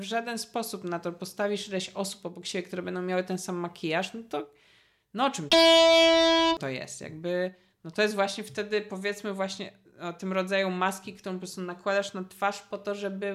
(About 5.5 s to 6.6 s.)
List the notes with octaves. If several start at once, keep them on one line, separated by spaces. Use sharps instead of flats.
E4